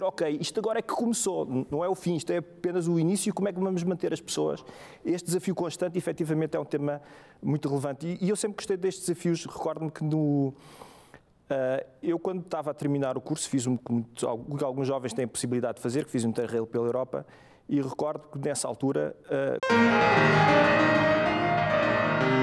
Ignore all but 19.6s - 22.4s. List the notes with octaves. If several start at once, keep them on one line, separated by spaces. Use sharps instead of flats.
C5
G#2 A#3 A#4
A#1 G#4
A#1
G4
D#3
G#2 G#4
A#1 D4 D5
A#1 D#4 D#5
D#3 D#4 D#5
G#2 D#4 D#5
A#1
A#1 F4 F5
D#3
G#2 D#5
A#1 D5
D#4 D#5
A#1
D#3
C3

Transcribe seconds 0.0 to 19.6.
ok, isto agora é que começou, não é o fim, isto é apenas o início, como é que vamos manter as pessoas? Este desafio constante, efetivamente, é um tema muito relevante. E, e eu sempre gostei destes desafios, recordo-me que no... Uh, eu, quando estava a terminar o curso, fiz um que alguns jovens têm a possibilidade de fazer, que fiz um terreiro pela Europa, e recordo que nessa altura, uh,